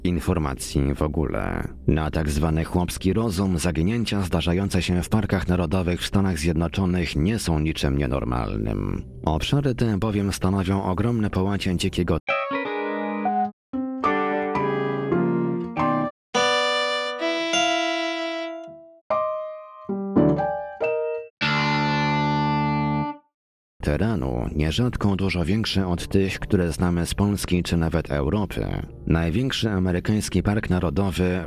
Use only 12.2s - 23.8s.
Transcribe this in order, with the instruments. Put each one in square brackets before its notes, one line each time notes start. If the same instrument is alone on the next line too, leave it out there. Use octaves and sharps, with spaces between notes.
[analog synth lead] C#5 [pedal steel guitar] D#5 E5 G5
[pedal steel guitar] C#4 A#4 B4
[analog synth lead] G#3 [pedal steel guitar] D4 A#4 B4
[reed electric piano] F#5
[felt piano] C4
[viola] G3 D4 [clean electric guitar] A4 D5 F#5 [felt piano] D6
[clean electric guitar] C#3 G3 [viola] G4 G#4 [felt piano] B5
[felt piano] F3 F4 [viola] A#3
[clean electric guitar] B2 D#3 [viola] D5 [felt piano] G5 C6
[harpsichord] B3 [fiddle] D5
[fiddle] E4
[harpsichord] F5
[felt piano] D#5 C6 D6
G3
D2 D3 E3 F#3 D5
D5 G5 G#5
A#4 D#5 E7
[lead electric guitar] D2 [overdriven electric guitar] D4